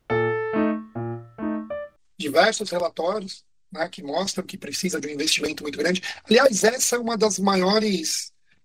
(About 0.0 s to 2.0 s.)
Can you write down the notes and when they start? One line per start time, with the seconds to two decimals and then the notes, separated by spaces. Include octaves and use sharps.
0.10 A#2 A4
0.53 A3 D#4
0.95 A#2
1.38 A3 D#4
1.70 D5